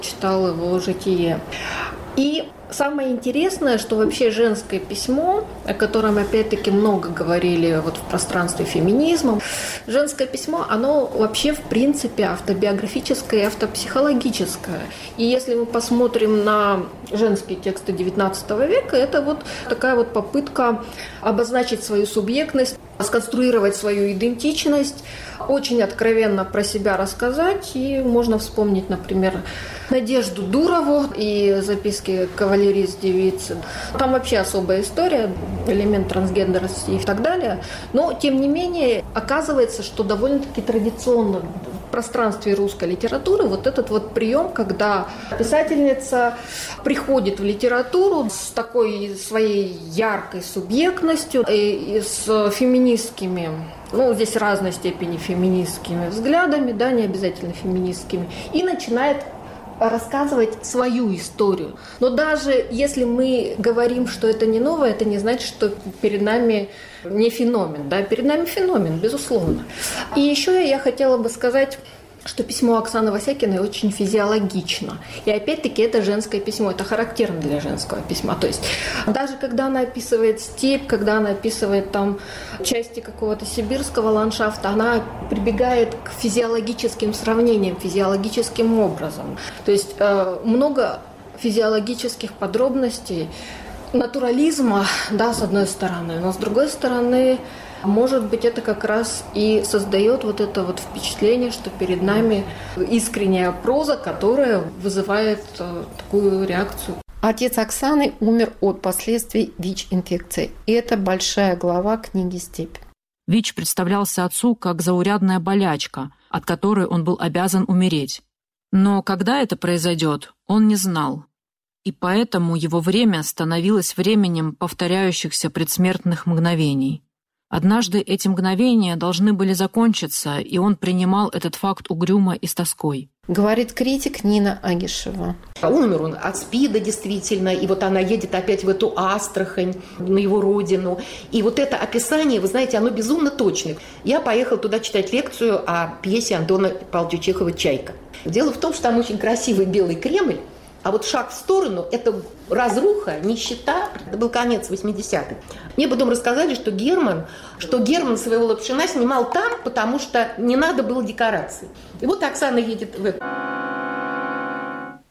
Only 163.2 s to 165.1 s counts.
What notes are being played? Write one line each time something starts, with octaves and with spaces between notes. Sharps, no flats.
D2 E3 C4 C#4 F#5